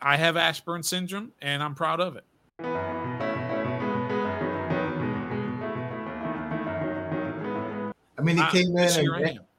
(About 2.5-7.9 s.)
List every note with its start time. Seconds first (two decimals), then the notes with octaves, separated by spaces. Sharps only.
2.59 E3 B3
2.75 F#2
2.89 E3 B3
3.04 B2
3.20 A3 C#4 E4
3.35 B2
3.49 A3 C#4 E4
3.65 B2
3.80 G#3 B3
3.94 B2
4.09 G#3 B3
4.25 F#2
4.41 D#3 F#3 B3
4.55 F#2
4.70 D#3 F#3 B3
4.86 E2
5.00 B2 G#3
5.15 E2
5.30 B2 G#3
5.46 B2
5.61 A3 E4
5.75 B2
5.91 A3 E4
6.06 D#2
6.21 D#3 A3 E4
6.35 D#2
6.51 D#3 A3 E4
6.66 F#2
6.81 D#3 F#3
6.96 F#2
7.11 D#3 F#3
7.26 A2
7.41 G#3 B3
7.55 A2
7.71 G#3 B3